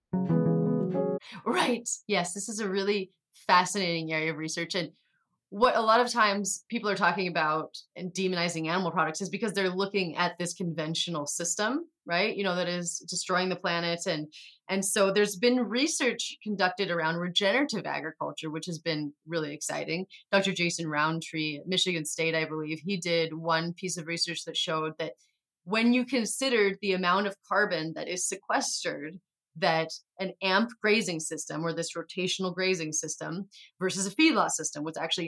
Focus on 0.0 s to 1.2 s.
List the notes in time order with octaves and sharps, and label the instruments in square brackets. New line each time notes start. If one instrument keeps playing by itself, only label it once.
[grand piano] C#3 [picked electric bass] F#3
[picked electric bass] E3 [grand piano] G#3 B3
[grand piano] C#3 [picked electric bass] E3
[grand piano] G#3 B3
F#3
C#4 G#4 C#5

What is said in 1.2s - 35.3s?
Right. Yes, this is a really fascinating area of research and what a lot of times people are talking about and demonizing animal products is because they're looking at this conventional system right? You know that is destroying the planet. And and so there's been research conducted around regenerative agriculture which has been really exciting. Dr jason Rowntree at michigan state i believe he did one piece of research that showed that when you considered the amount of carbon that is sequestered that an AMP grazing system or this rotational grazing system versus a feedlot system was actually